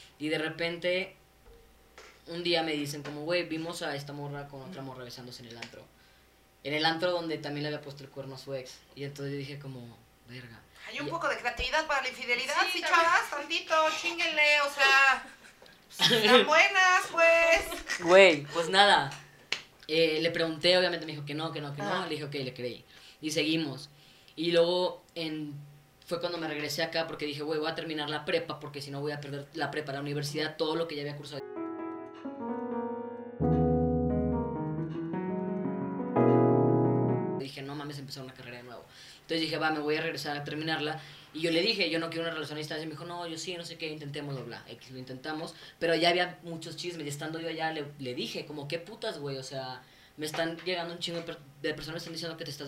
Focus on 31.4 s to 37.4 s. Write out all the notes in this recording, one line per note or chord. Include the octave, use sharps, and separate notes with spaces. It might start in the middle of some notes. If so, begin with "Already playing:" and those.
Already playing: F#4 G#4
E4
E4
C#4
A#3
B3
A#3
D#2 C#3 E3 B3
G#3
A#3
D#3
E3
E3
F#3
G#3
G#3
C#3
C#3
B3
B2 G#3 A#3 C#4 E4 G#4
E3
D#3
E3
F#3
G#3
F#3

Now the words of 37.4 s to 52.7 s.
Y dije, no mames, empezar una carrera de nuevo. Entonces dije, va, me voy a regresar a terminarla. Y yo le dije, yo no quiero una relación a distancia. Y me dijo, no, yo sí, no sé qué, intentémoslo, bla. X, lo intentamos. Pero ya había muchos chismes. Y estando yo allá, le, le dije, como, qué putas, güey, o sea me están llegando un chingo de, per- de personas que están diciendo que te estás